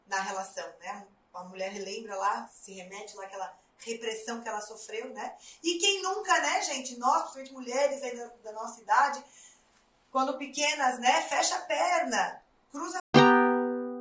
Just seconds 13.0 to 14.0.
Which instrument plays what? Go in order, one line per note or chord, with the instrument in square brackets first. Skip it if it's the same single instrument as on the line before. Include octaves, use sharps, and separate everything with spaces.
[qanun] B3 G4 G5 A#5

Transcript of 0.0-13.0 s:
na relação, né? A mulher relembra lá, se remete lá àquela repressão que ela sofreu, né? E quem nunca, né, gente? Nós, principalmente mulheres aí da, da nossa idade, quando pequenas, né? Fecha a perna, cruza